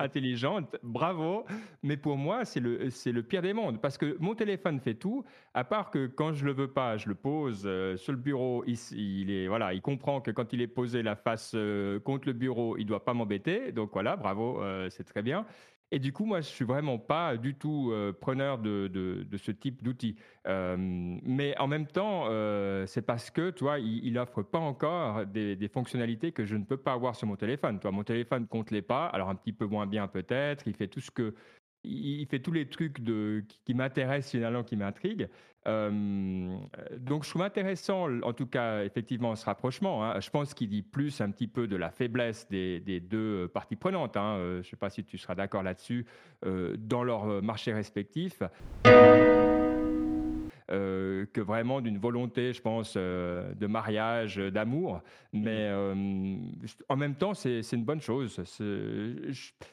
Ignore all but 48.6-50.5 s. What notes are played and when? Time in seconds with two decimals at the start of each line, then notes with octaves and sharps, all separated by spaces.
48.85 B3 D#4